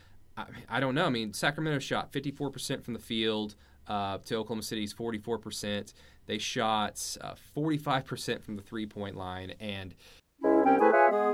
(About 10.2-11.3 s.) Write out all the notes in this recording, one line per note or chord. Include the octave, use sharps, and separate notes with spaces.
C#2 G#3 C#4 E4
C2 G3 C4 C#4 G5
A3 C4 E4 G#4 B4 G#5
F4 G#4 B4 C#5 E5 G#5
G#3 B3 G#4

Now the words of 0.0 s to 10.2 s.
I, I don't know. I mean, Sacramento shot 54% from the field uh, to Oklahoma City's 44%. They shot uh, 45% from the three point line, and